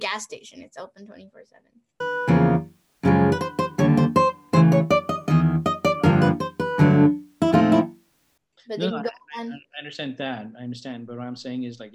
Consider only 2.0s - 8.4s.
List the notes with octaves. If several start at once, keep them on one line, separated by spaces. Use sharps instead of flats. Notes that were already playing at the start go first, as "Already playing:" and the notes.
Already playing: B4
E2 C#3 F3 A#3
F#2 C#3 F3 G#3
B4
C5
C5
D#2 D3 G3 C#5
C5
C5
C#3 E3 A3 C5
C#5
D5
D#5
E2 C3 D#3 D#5
D#5
D5
G2 D3 F3 A#3 D4 A#4
B4
C5
B4
G2 D3 F#3 A3 D4
E4
A#2 F3 A3 C4 D#4 F4
E4